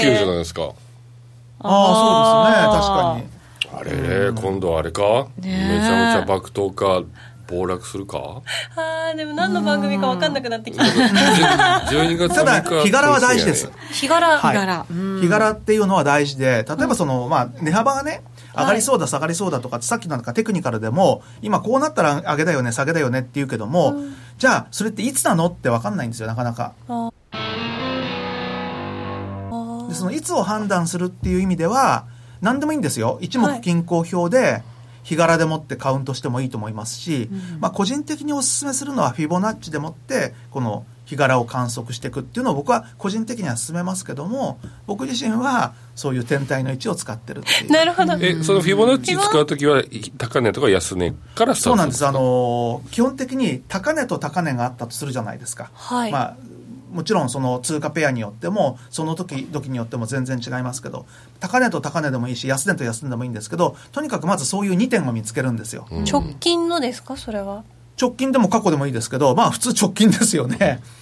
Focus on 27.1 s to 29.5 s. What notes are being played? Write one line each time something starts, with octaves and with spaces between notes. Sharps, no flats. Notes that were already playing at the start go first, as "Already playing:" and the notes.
G2 A3
A#3
G2
C4
F#2 B3
F#2
G2
G2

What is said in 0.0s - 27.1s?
じゃないですか。ああ、そうですね、確かに。あれ、今度あれか？めちゃめちゃ爆投か暴落するか？ああでも何の番組か分かんなくなってきた。12月ただ日柄は大事です。日柄、日柄。日柄っていうのは大事で例えばその、まあ、値幅がね上がりそうだ、下がりそうだとかさっきなんかテクニカルでも今こうなったら上げだよね下げだよねって言うけども、うん、じゃあそれっていつなのって分かんないんですよなかなか。